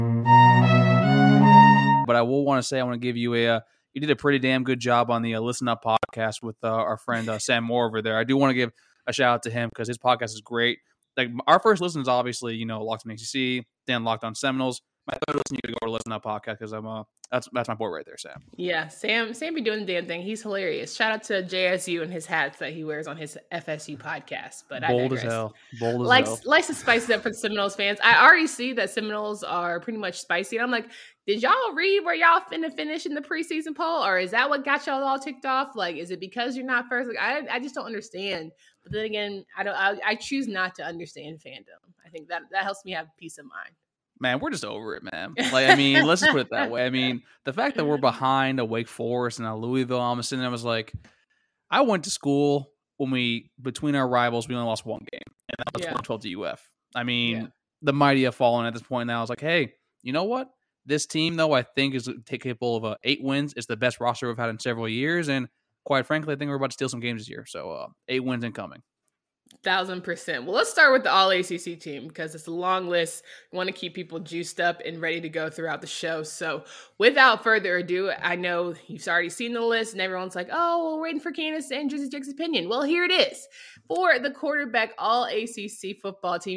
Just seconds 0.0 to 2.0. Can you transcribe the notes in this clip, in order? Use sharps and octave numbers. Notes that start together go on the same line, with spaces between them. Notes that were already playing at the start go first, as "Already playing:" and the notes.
Already playing: A#2
B2 F#3 A#5
E5
C#3 G#3 F#5
A#5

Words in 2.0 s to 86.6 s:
But I will want to say I want to give you a. Uh, you did a pretty damn good job on the uh, Listen Up podcast with uh, our friend Sam Moore over there. I do want to give a shout out to him because his podcast is great. Like our first listen is obviously you know Locked on ACC, then Locked on Seminoles my third listen, you to go to listen to that podcast because I'm uh that's that's my boy right there, Sam. Yeah, Sam Sam be doing the damn thing. He's hilarious. Shout out to JSU and his hats that he wears on his FSU podcast. But bold as hell, bold as likes, hell. Likes to spice it up for the Seminoles fans. I already see that Seminoles are pretty much spicy. And I'm like, did y'all read where y'all finna finish in the preseason poll, or is that what got y'all all ticked off? Like, is it because you're not first? Like, I I just don't understand. But then again, I don't. I, I choose not to understand fandom. I think that that helps me have peace of mind man, we're just over it, man. Like, I mean, let's just put it that way. I mean, the fact that we're behind a Wake Forest and a Louisville, I'm sitting there I was like, I went to school when we between our rivals, we only lost one game, and that was yeah. 2012 to UF. I mean, yeah. the mighty have fallen at this point now. I was like, hey, you know what? This team, though, I think is capable of uh, eight wins. It's the best roster we've had in several years, and quite frankly, I think we're about to steal some games this year. So, uh, eight wins incoming. Thousand percent. Well, let's start with the All ACC team because it's a long list. We want to keep people juiced up and ready to go throughout the show. So, without further ado, I know you've already seen the list, and everyone's like, "Oh, we're waiting for Candace and Drizzy Jake's opinion." Well, here it is for the quarterback All ACC football team.